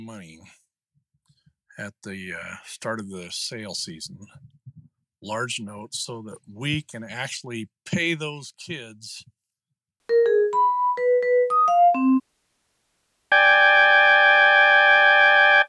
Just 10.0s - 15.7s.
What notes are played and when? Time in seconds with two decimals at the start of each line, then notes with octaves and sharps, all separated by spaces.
10.09 A#4
10.26 G#4
10.53 B5
10.97 B4
11.23 B4
11.50 D#6
11.68 F5
11.95 C4
13.32 D5 G5 G#5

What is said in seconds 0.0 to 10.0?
money at the uh, start of the sale season, large notes, so that we can actually pay those kids.